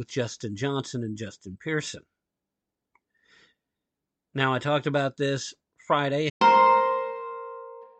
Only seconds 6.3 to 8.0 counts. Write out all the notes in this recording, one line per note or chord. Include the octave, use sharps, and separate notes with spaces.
A#4 C5 C6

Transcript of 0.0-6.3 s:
with Justin Johnson and Justin Pearson. Now, I talked about this Friday,